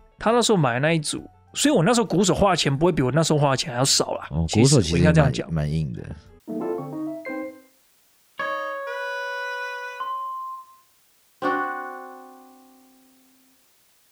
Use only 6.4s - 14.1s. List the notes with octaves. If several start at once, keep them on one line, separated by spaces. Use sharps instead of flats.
E3 G3 A3 A#3 D#4
C4 E4 F4 A4 D5
D3 C4 C#6
D#4
E5
C4 D#4 B4 C5 C7
D#4 C#5
B4
C6
C4 D4 F#4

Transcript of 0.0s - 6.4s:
他那时候买的那一组，所以我那时候鼓手花的钱不会比我那时候花的钱还要少啦。哦，鼓手其实应该这样讲，蛮硬的，